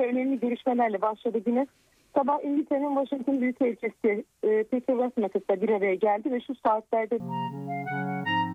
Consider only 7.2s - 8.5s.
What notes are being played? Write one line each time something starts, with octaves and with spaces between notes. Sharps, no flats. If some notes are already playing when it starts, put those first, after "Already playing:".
Already playing: C3 F3 A#3
A#5
C#3 F#3 C#4
F5
C#3 F#3 C#4 F#5
F#5
G#2 F3 C4 D#4 A#5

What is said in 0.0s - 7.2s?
ve önemli görüşmelerle başladı güne. Sabah İngiltere'nin Washington Büyükelçisi e, Peter Westmakers'la bir araya geldi ve şu saatlerde